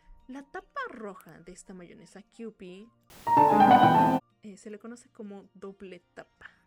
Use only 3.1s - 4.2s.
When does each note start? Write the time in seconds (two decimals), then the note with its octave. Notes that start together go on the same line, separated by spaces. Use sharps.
3.27 A#5
3.37 D3 A5
3.48 G#3 G#5
3.60 G5
3.67 B3 F#5
3.83 E3 G5
3.95 C4 A5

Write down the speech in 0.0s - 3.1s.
la tapa roja de esta mayonesa Kewpie